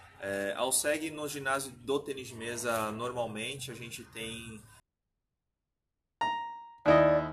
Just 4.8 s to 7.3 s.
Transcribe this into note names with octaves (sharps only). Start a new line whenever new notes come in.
A#5
D#2 E4 D5 D#5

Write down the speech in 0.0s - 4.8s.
É, ao SEG, no ginásio do tênis de mesa, normalmente a gente tem